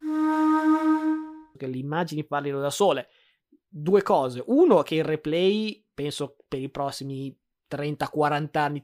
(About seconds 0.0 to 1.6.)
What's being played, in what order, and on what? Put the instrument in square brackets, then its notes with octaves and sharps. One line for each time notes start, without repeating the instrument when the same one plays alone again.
[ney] D#4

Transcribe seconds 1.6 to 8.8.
che le immagini parlino da sole due cose. Uno, che il replay, penso per i prossimi 30-40 anni